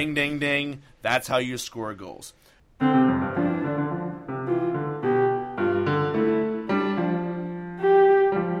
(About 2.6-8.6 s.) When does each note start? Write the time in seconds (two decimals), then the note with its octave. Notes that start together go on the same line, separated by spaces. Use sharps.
2.81 D3 C4
2.94 C3
3.08 F2
3.21 G2
3.36 F3 D4
3.50 E3
3.64 D3
3.78 D3
3.91 F3
4.28 C3
4.47 E3 F4
4.74 D3
5.03 B2 G4
5.58 G2 F4
5.86 D3
6.14 A3 E4
6.69 G3 D4
6.97 F3
7.81 G4
8.32 G3
8.36 F3